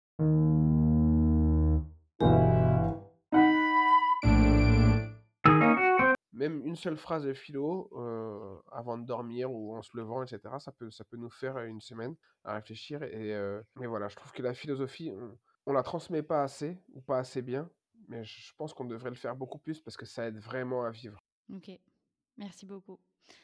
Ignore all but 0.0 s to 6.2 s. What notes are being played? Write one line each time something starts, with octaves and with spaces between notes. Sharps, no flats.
D#2
G1 B2 E3 E4 G4
D#4 F#5 B5
A#1 A2 D4 D7
D#3 G#4 E6
A#3 C#4 D#4
F#4
C4 C5 G5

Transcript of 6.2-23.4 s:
même une seule phrase de philo euh, avant de dormir ou en se levant, etc., ça peut, ça peut nous faire une semaine à réfléchir. Et, euh, mais voilà, je trouve que la philosophie, on, on la transmet pas assez ou pas assez bien, mais je pense qu'on devrait le faire beaucoup plus parce que ça aide vraiment à vivre. Ok, merci beaucoup.